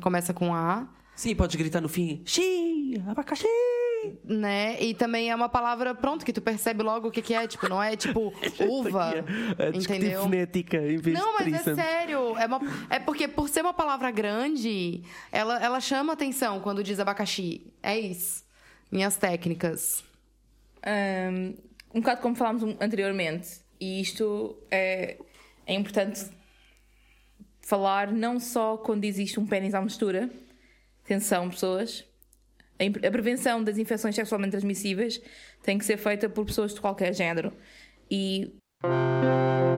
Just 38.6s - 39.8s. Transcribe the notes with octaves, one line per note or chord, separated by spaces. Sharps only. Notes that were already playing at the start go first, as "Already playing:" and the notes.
C3 F3
C4
F3